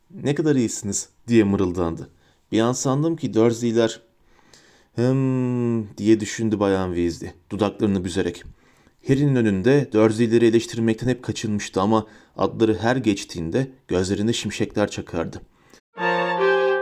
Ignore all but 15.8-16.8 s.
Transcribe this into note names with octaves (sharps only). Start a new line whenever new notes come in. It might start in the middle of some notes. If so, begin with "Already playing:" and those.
F3 A#4 C#5 A5 A#5
G4 C5 G5 G#5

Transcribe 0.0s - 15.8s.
ne kadar iyisiniz diye mırıldandı. Bir an sandım ki Dursley'ler hım diye düşündü Bayan Weasley dudaklarını büzerek. Harry'nin önünde Dursley'leri eleştirmekten hep kaçınmıştı ama adları her geçtiğinde gözlerinde şimşekler çakardı.